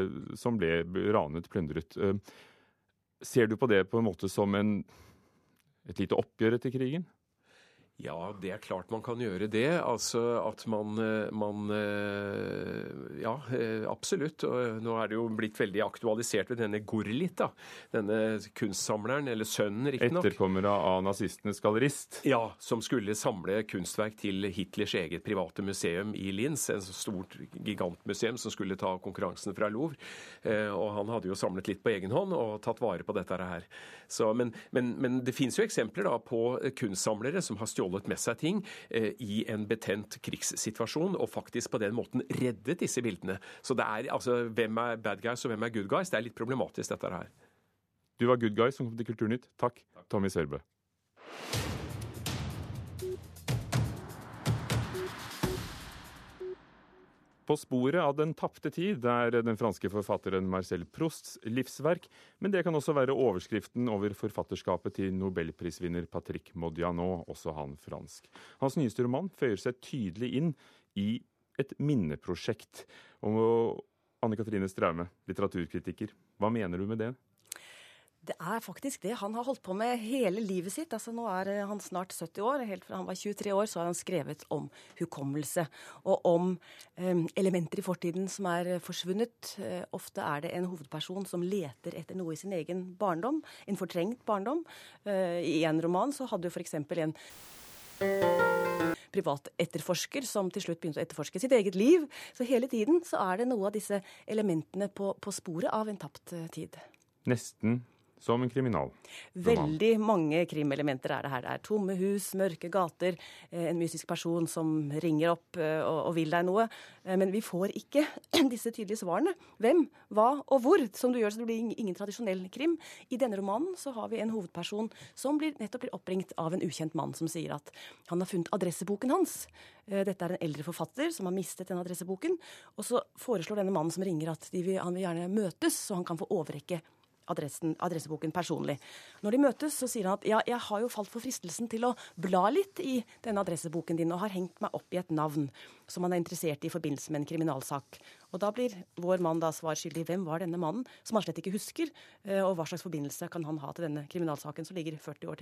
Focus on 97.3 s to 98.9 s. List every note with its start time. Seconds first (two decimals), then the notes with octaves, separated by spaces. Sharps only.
98.01 G3
98.22 F3
98.39 A#4
98.65 C5
98.80 E3